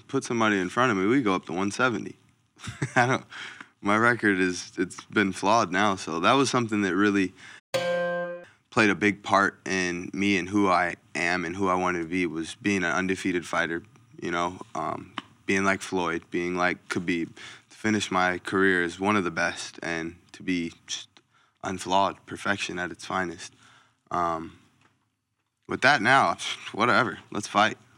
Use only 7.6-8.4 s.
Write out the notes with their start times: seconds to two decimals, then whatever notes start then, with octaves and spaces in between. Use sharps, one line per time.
7.74 F3